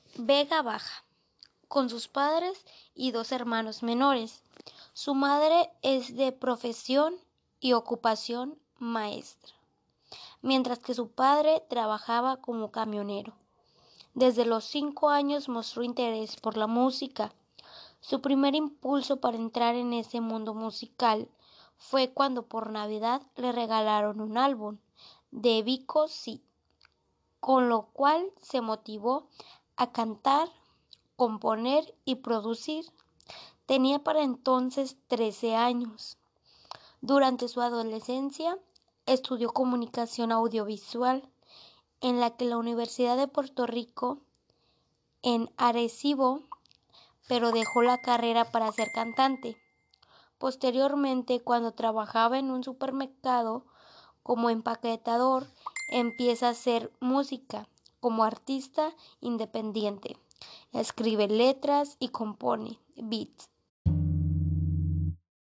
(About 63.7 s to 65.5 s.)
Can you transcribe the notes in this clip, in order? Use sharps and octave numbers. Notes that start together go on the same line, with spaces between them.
F2 D#3 B3 D4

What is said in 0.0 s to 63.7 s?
Vega Baja, con sus padres y dos hermanos menores. Su madre es de profesión y ocupación maestra, mientras que su padre trabajaba como camionero. Desde los cinco años mostró interés por la música. Su primer impulso para entrar en ese mundo musical fue cuando por Navidad le regalaron un álbum de Vico Sí, con lo cual se motivó a cantar, componer y producir. Tenía para entonces 13 años. Durante su adolescencia estudió comunicación audiovisual en la que la Universidad de Puerto Rico en Arecibo, pero dejó la carrera para ser cantante. Posteriormente, cuando trabajaba en un supermercado como empaquetador, empieza a hacer música como artista independiente. Escribe letras y compone beats